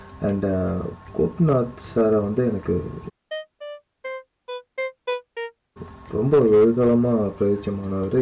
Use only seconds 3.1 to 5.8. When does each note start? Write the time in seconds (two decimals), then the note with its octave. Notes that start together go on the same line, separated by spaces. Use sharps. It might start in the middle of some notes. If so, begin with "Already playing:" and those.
3.31 D#5
3.61 D5
4.04 C5
4.48 B4
4.78 C5
5.07 B4
5.37 A#4